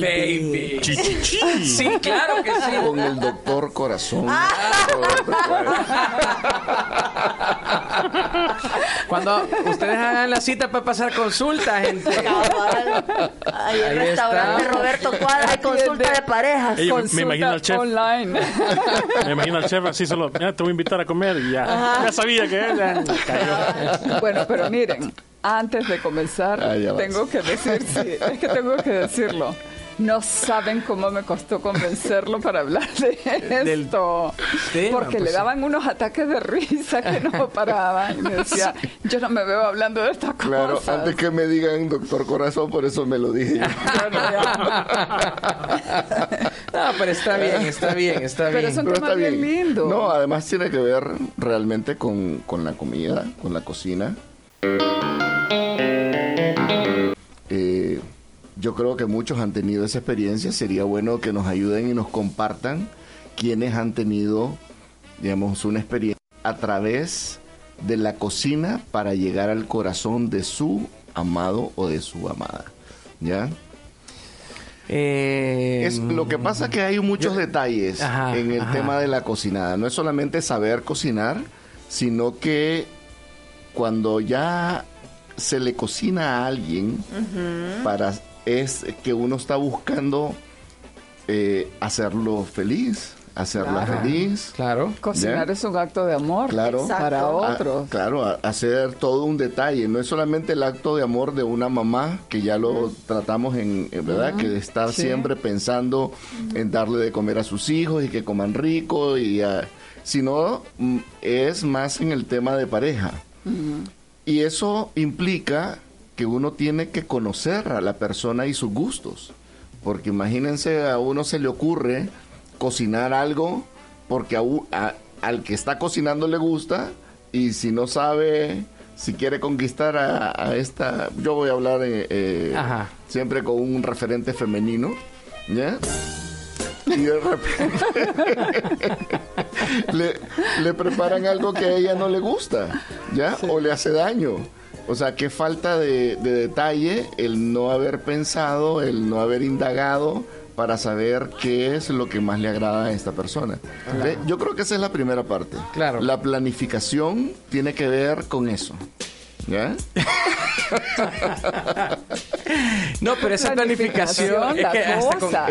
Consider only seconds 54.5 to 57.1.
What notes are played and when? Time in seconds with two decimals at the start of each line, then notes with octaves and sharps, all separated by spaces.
54.63 G2
54.80 D#4
55.02 D2
55.20 F5
55.50 G#3
55.79 C3
56.13 D3
56.37 E3
56.57 C2
56.69 G#3
56.85 G2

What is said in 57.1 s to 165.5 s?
Eh, yo creo que muchos han tenido esa experiencia. Sería bueno que nos ayuden y nos compartan quienes han tenido, digamos, una experiencia a través de la cocina para llegar al corazón de su amado o de su amada. ¿Ya? Eh, Es, lo que pasa que hay muchos detalles Ajá, en el ajá. tema de la cocinada. No es solamente saber cocinar, sino que cuando ya se le cocina a alguien, para es que uno está buscando eh, hacerlo feliz, hacerla Claro. feliz. Claro. Cocinar ¿Ya? es un acto de amor Claro. para A- otros. claro, a- hacer todo un detalle. No es solamente el acto de amor de una mamá, que ya lo tratamos en, en verdad, que está Sí. siempre pensando en darle de comer a sus hijos y que coman rico, y ah, sino mm, es más en el tema de pareja. Y eso implica que uno tiene que conocer a la persona y sus gustos. Porque imagínense, a uno se le ocurre cocinar algo porque a a- al que está cocinando le gusta y si no sabe, si quiere conquistar a, a esta, yo voy a hablar eh, eh, siempre con un referente femenino, ¿ya? Y de repente le, le preparan algo que a ella no le gusta, ¿ya? O le hace daño. O sea, qué falta de, de detalle el no haber pensado, el no haber indagado para saber qué es lo que más le agrada a esta persona. Yo creo que esa es la primera parte. Claro. La planificación tiene que ver con eso. ¿Ya? No, pero esa planificación, Planificación, es que la hasta con- cosa.